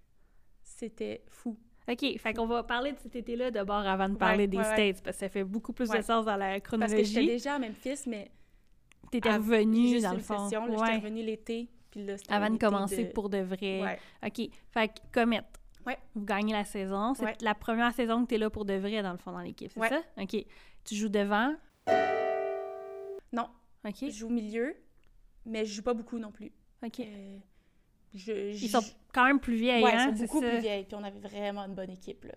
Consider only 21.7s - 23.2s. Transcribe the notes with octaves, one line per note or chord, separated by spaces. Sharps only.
G4 A4 D#5 E5 F#5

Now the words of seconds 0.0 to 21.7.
C'était fou. OK, fait qu'on va parler de cet été-là d'abord avant de parler Ouais, des ouais, ouais. States, parce que ça fait beaucoup plus de sens dans la Parce que j'étais chronologie. déjà à Memphis, mais... T'étais à- revenu, juste dans une le fond. session, là, Ouais. j'étais revenue l'été, puis là, c'était Avant de commencer pour de vrai. OK, fait que Comet, Ouais. vous gagnez la saison. C'est Ouais. la première saison que t'es là pour de vrai, dans le fond, dans l'équipe, c'est Ouais. ça? OK. Tu joues devant?